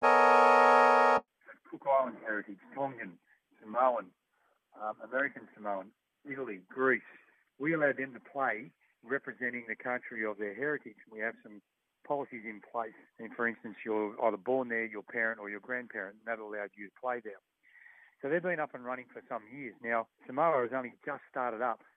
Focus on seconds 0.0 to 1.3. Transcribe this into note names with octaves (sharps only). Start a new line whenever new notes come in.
B3 A4 A#4 C#5 D#5 G#5